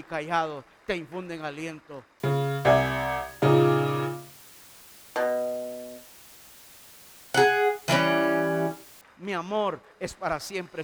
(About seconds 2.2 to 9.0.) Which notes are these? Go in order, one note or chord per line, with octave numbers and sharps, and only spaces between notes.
C#3
C2 D5 E5 G#5 G#6
A#2 C#3 D#4
B2
G#4 F#5
E3 G3 A3 C#4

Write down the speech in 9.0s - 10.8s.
Mi amor es para siempre